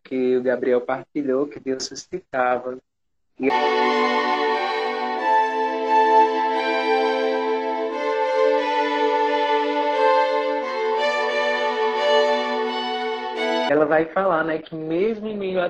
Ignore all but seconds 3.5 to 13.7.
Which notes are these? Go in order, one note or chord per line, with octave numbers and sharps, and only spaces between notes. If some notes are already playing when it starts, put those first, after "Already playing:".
Already playing: B3 D4 F#4 A4
C6
G5
C4 E4 A4 A5
A5
G5
D4 A4 C5
C5
B4
B4
C5
B3 F#4 A4 C5
D5
D5
D5
F#5
B3 E4 A4 F#5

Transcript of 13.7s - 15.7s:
ela vai falar, né, que mesmo em meio à